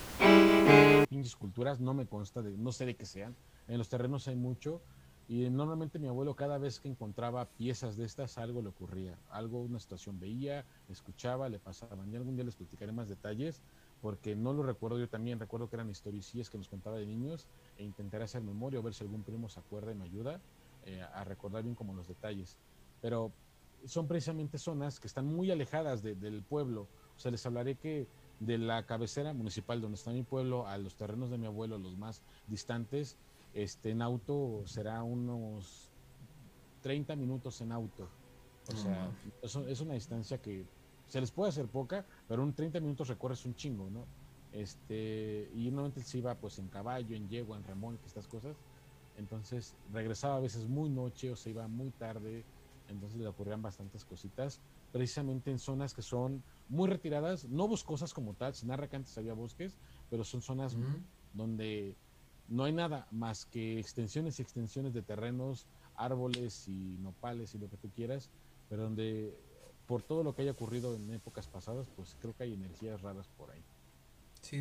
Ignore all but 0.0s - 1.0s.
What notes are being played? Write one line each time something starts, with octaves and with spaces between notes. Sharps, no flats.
G3 G#3 E4
D3 G#3 G#4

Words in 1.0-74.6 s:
pinches culturas, no me consta, de, no sé de qué sean. En los terrenos hay mucho. Y normalmente mi abuelo cada vez que encontraba piezas de estas, algo le ocurría. Algo, una situación veía, escuchaba, le pasaban. Y algún día les platicaré más detalles, porque no lo recuerdo yo también. Recuerdo que eran historicillas que nos contaba de niños e intentaré hacer memoria o ver si algún primo se acuerda y me ayuda eh, a recordar bien como los detalles. Pero son precisamente zonas que están muy alejadas de- del pueblo. O sea, les hablaré que de la cabecera municipal donde está mi pueblo a los terrenos de mi abuelo, los más distantes, este, en auto será unos 30 minutos en auto. O sea, es una distancia que se les puede hacer poca, pero en 30 minutos recorres un chingo, ¿no? Este, y normalmente se iba pues en caballo, en yegua, en remolque, estas cosas. Entonces regresaba a veces muy noche o se iba muy tarde, entonces le ocurrían bastantes cositas, precisamente en zonas que son muy retiradas, no boscosas como tal, se narra que antes había bosques, pero son zonas donde no hay nada más que extensiones y extensiones de terrenos, árboles y nopales y lo que tú quieras, pero donde por todo lo que haya ocurrido en épocas pasadas, pues creo que hay energías raras por ahí. Sí,